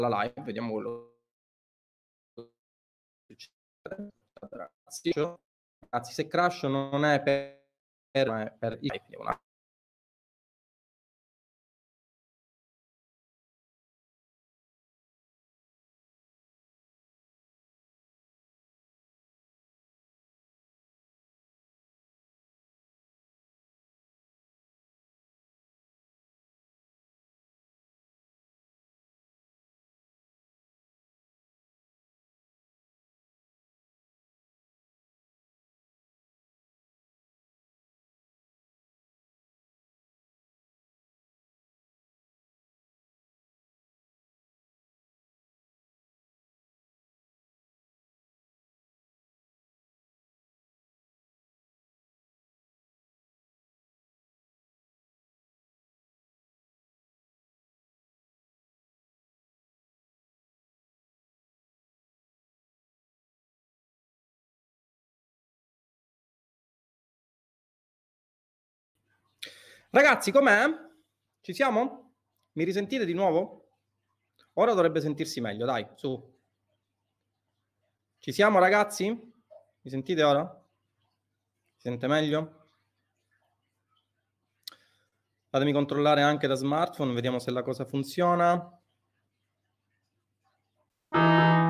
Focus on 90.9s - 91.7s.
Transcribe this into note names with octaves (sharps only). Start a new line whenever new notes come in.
E3 D#4
E3